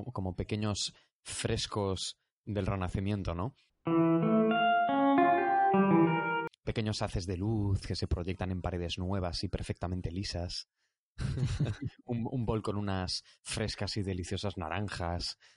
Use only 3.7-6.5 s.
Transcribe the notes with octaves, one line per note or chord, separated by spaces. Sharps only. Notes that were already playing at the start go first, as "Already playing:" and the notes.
E3
A3
F5
C#4
F4
G4
G3
E3
A#4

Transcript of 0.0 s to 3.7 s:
como pequeños frescos del Renacimiento, ¿no?